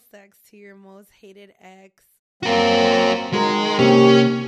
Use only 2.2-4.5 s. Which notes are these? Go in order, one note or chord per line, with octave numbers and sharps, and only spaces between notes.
F#3 A#3 C4 F#4 A#4
D#3 G#3 F#4 A#4
C3 A#3 C4 C#4 G4